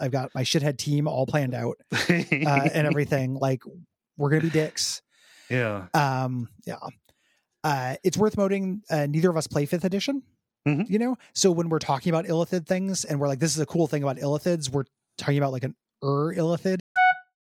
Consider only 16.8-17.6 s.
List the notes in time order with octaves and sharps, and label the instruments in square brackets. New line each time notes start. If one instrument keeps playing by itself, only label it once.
[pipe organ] F#5